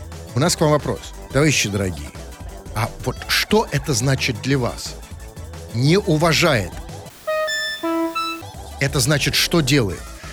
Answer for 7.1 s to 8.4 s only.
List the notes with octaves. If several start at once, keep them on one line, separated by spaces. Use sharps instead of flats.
D#5
A6
E4
E6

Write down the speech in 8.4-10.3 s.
Это значит, что делает?